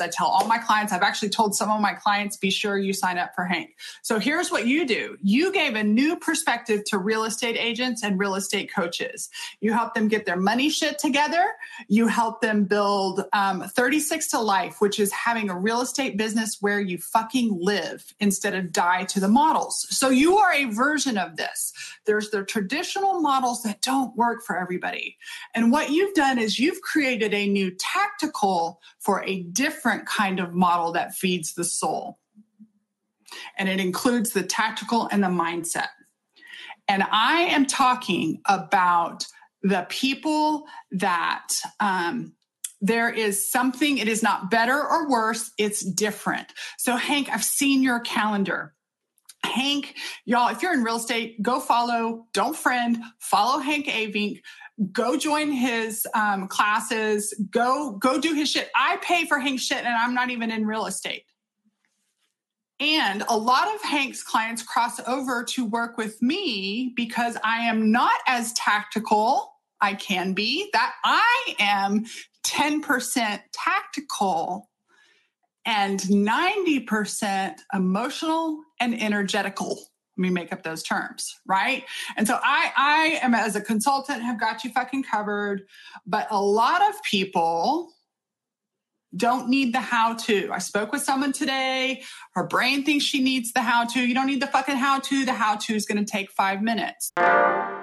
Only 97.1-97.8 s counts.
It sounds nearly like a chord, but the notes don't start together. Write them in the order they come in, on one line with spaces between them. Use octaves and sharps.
F3 A#3 D4 G3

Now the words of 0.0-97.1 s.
I tell all my clients, I've actually told some of my clients, be sure you sign up for Hank. So here's what you do. You gave a new perspective to real estate agents and real estate coaches. You help them get their money shit together. You help them build um, 36 to life, which is having a real estate business where you fucking live instead of die to the models. So you are a version of this. There's the traditional models that don't work for everybody. And what you've done is you've created a new tactical for a different kind of model that feeds the soul. And it includes the tactical and the mindset. And I am talking about the people that um, there is something, it is not better or worse, it's different. So, Hank, I've seen your calendar. Hank, y'all, if you're in real estate, go follow, don't friend, follow Hank Avink, go join his um, classes, go go do his shit. I pay for Hank's shit, and I'm not even in real estate. And a lot of Hank's clients cross over to work with me because I am not as tactical. I can be that I am 10% tactical and 90% emotional and energetical. Let me make up those terms, right? And so I, I am as a consultant have got you fucking covered, but a lot of people don't need the how to. I spoke with someone today. Her brain thinks she needs the how to. You don't need the fucking how to. The how to is going to take five minutes.